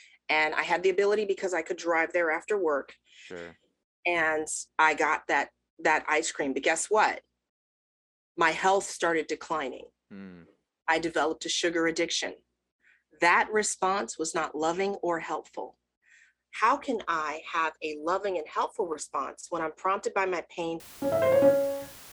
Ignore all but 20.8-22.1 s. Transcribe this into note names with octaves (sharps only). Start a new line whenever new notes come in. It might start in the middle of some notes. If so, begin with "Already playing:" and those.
C#4
E5
C5
C#5
C#4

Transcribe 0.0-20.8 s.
And I had the ability because I could drive there after work. Sure. And I got that that ice cream. But guess what? My health started declining. Mm. I developed a sugar addiction. That response was not loving or helpful. How can I have a loving and helpful response when I'm prompted by my pain